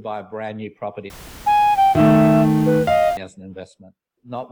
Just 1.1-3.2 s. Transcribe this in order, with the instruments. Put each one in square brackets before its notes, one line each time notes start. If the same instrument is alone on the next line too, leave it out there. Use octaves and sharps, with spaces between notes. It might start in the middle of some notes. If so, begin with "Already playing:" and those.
[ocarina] G#5
G5
[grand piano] D#3 A3 [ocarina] E5
[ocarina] B4
[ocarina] D#5 [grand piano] F5